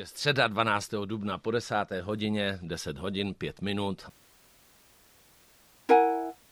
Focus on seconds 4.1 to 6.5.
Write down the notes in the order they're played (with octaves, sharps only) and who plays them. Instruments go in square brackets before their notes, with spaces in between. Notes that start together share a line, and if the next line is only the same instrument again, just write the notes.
[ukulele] E4 A#4 F#5 G#5